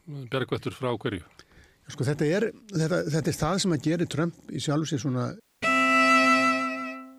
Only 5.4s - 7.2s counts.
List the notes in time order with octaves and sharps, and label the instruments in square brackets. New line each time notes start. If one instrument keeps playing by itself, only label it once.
[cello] C4 E5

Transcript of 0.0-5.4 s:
bjargvættur frá hverju? Sko þetta er, þetta, þetta er það sem að gera Trump í sjálf sér svona